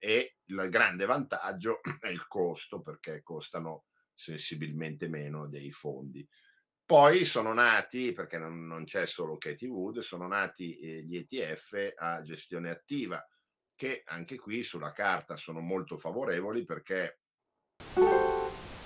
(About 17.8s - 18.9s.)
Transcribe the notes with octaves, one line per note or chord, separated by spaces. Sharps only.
F#4 G4 A4 C5